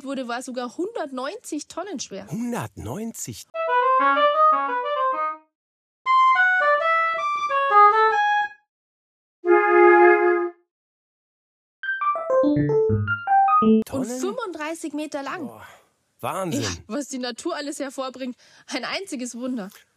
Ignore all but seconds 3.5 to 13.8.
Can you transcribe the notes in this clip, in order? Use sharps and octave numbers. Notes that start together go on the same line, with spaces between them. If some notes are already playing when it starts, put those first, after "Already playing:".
E5
B4
C5
C#4
D5
D#5
C#4
B4
D5
C5
D#4
C6
F#5
D5
E5
D6
D6
C#5
G#4
A4
G#5
F4 G#4
G6
D6
E5
C5
D4
D3
A4
G#2
F6
G5
D#6
A3